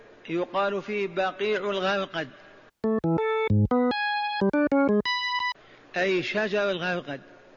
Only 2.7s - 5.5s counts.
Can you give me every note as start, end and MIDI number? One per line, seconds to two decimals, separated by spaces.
2.84 2.98 57
3.04 3.17 52
3.18 3.47 69
3.50 3.65 44
3.71 3.91 59
3.91 4.40 80
4.41 4.49 55
4.53 4.67 62
4.72 4.87 61
4.89 5.00 56
5.06 5.40 83
5.40 5.52 83